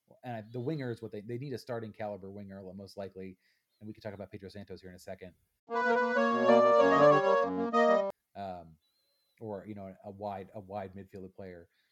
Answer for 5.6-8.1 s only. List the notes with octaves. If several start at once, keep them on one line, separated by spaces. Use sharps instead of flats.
A#3
B4
A#3 A#4
B4
A#3
A#3 C#5
B2
A#3 D5
A#3
F#2 C#5
D3 D#5
D5
G3 C#5
A#3
F#2
A#3
A#3 D#5
G3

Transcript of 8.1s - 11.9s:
um, or you know a wide a wide midfielder player,